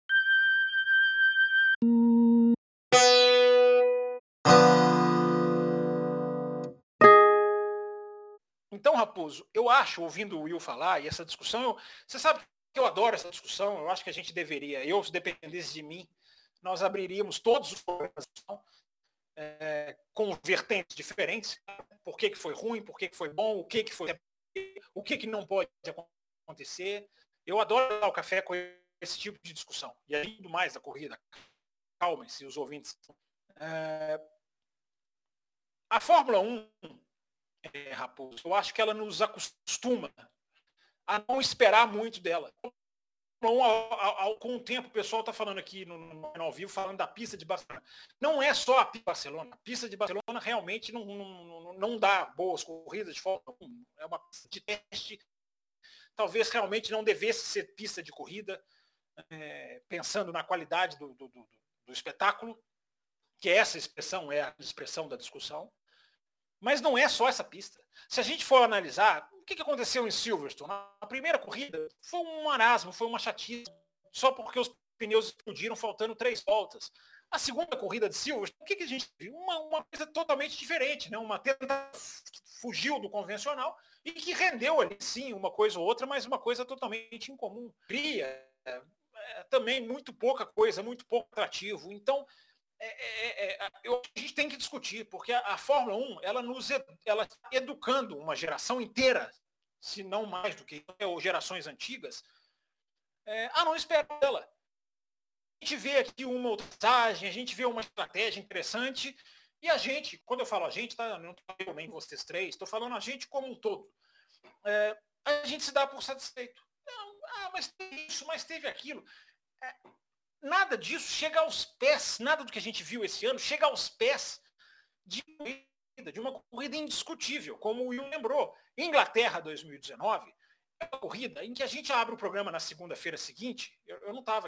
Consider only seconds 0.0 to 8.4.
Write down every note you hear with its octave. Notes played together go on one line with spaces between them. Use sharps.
G6
A#3
B3
D3 F3 B3
G#4 D#5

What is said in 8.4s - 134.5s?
Então, Raposo, eu acho, ouvindo o Will falar, e essa discussão, eu, você sabe que eu adoro essa discussão, eu acho que a gente deveria, eu, se dependesse de mim, nós abriríamos todos os programas é, com vertentes diferentes, por que, que foi ruim, por que, que foi bom, o que, que foi o que, que não pode acontecer. Eu adoro o café com esse tipo de discussão. E aí, mais da corrida, calmem-se os ouvintes. É... A Fórmula 1, é, Raposo, eu acho que ela nos acostuma a não esperar muito dela. Ao, ao, ao, com o tempo, o pessoal está falando aqui no, no, ao vivo, falando da pista de Barcelona. Não é só a pista de Barcelona. A pista de Barcelona realmente não, não, não dá boas corridas de Fórmula 1. É uma pista de teste. Talvez realmente não devesse ser pista de corrida é, pensando na qualidade do, do, do, do espetáculo, que essa expressão é a expressão da discussão, mas não é só essa pista. Se a gente for analisar, o que, que aconteceu em Silverstone? A primeira corrida foi um marasmo, foi uma chatice, só porque os pneus explodiram faltando três voltas. A segunda corrida de Silverstone, o que, a gente viu? Uma, uma coisa totalmente diferente, né? uma tenta fugiu do convencional e que rendeu ali sim uma coisa ou outra, mas uma coisa totalmente incomum. Cria é, também muito pouca coisa, muito pouco atrativo. Então, é, é, é, a gente tem que discutir, porque a, a Fórmula 1 ela nos ela está educando uma geração inteira, se não mais do que ou gerações antigas, é, a não esperar dela. A gente vê aqui uma mensagem, a gente vê uma estratégia interessante, e a gente, quando eu falo a gente, tá, não estou nem vocês três, estou falando a gente como um todo. A gente se dá por satisfeito. Ah, mas teve isso, mas teve aquilo. É, nada disso chega aos pés, nada do que a gente viu esse ano chega aos pés de corrida, de uma corrida indiscutível, como o Will lembrou. Inglaterra 2019 corrida em que a gente abre o programa na segunda-feira seguinte, eu, eu não estava